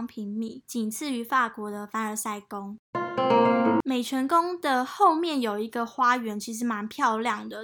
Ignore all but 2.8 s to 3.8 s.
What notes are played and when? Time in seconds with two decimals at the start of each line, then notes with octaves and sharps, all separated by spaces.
2.95 F4
3.17 C4
3.30 A#3
3.45 F5
3.65 A2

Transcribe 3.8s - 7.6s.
美泉宫的后面有一个花园，其实蛮漂亮的。